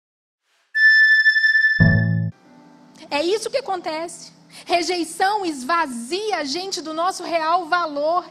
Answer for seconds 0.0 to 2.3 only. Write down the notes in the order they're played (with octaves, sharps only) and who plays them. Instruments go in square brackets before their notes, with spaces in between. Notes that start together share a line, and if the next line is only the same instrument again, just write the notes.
[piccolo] A6
[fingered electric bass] A2 E3